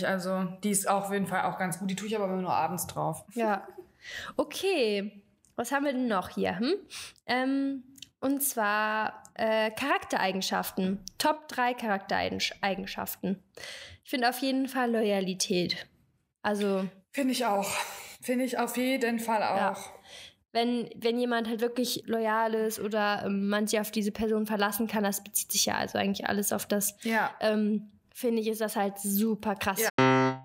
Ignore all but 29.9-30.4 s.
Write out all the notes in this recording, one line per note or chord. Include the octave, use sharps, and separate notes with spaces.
C3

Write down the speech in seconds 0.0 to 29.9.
Also die ist auf jeden Fall auch ganz gut. Die tue ich aber nur abends drauf. Ja. Okay. Was haben wir denn noch hier? Hm? Ähm, und zwar äh, Charaktereigenschaften. Top 3 Charaktereigenschaften. Ich finde auf jeden Fall Loyalität. Also, Finde ich auch. Finde ich auf jeden Fall auch. Ja. Wenn, wenn jemand halt wirklich loyal ist oder ähm, man sich auf diese Person verlassen kann, das bezieht sich ja also eigentlich alles auf das, Ja. ähm, finde ich, ist das halt super krass Ja.